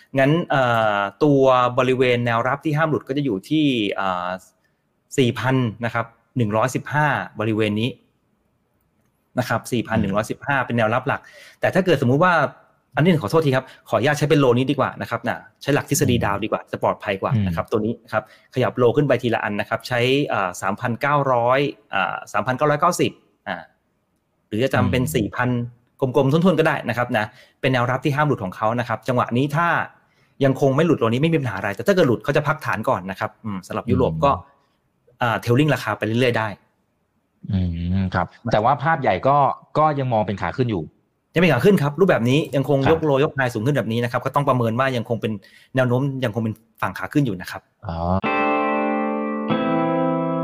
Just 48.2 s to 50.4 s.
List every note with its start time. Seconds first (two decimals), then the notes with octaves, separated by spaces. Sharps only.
48.24 A3 D4 G4 C5
49.50 E3 C4 E4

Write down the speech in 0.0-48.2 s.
งั้นตัวบริเวณแนวรับที่ห้ามหลุดก็จะอยู่ที่สี่พันนะครับหนึ่งร้อยสิบห้าบริเวณนี้นะครับ 4,115 เป็นแนวรับหลัก แต่ถ้าเกิดสมมุติว่าอันนี้ขอโทษทีครับ ขออนุญาตใช้เป็นโลนี้ดีกว่านะครับนะใช้หลักทฤษฎีดาวดีกว่า จะปลอดภัยกว่านะครับตัวนี้ครับขยับโลขึ้นไปทีละอันนะครับ ใช้สามพันเก้าร้อยสามพันเก้าร้อยเก้าสิบอ่าหรือจะจำเป็นสี่พันกลมๆทุนๆก็ได้นะครับนะเป็นแนวรับที่ห้ามหลุดของเขานะครับ จังหวะนี้ถ้ายังคงไม่หลุดโลนี้ไม่มีปัญหาอะไร แต่ถ้าเกิดหลุดเขาจะพักฐานก่อนนะครับสำหรับยุโรปก็เทลลิงราคาไปเรื่อยๆได้อืมครับ แต่ว่าภาพใหญ่ก็ก็ยังมองเป็นขาขึ้นอยู่ยังเป็นขาขึ้นครับรูปแบบนี้ยังคงยกโลยกไฮสูงขึ้นแบบนี้นะครับก็ต้องประเมินว่ายังคงเป็นแนวโน้มยังคงเป็นฝั่งขาขึ้นอยู่นะครับอ๋อ